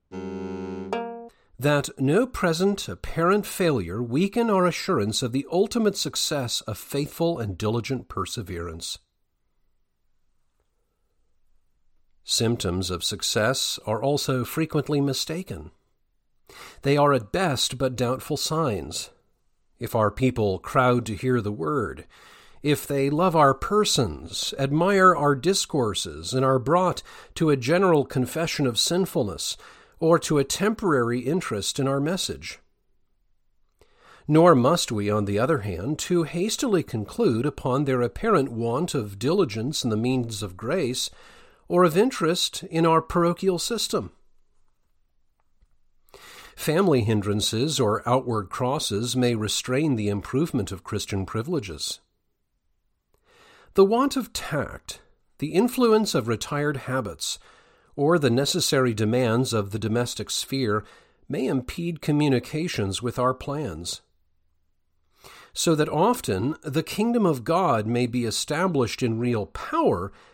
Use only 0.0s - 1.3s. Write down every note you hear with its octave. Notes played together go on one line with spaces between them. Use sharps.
F#2 G3
A#3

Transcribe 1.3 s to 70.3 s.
that no present apparent failure weaken our assurance of the ultimate success of faithful and diligent perseverance. Symptoms of success are also frequently mistaken. They are at best but doubtful signs. If our people crowd to hear the word, if they love our persons, admire our discourses, and are brought to a general confession of sinfulness, or to a temporary interest in our message. Nor must we, on the other hand, too hastily conclude upon their apparent want of diligence in the means of grace or of interest in our parochial system. Family hindrances or outward crosses may restrain the improvement of Christian privileges. The want of tact, the influence of retired habits, or the necessary demands of the domestic sphere may impede communications with our plans. So that often the kingdom of God may be established in real power